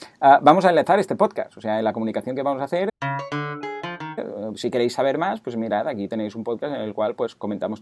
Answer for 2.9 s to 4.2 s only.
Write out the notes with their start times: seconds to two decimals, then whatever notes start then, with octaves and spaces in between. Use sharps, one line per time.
3.02 C#3
3.19 C#5
3.32 D3
3.63 G#4
3.83 F3
4.00 D#3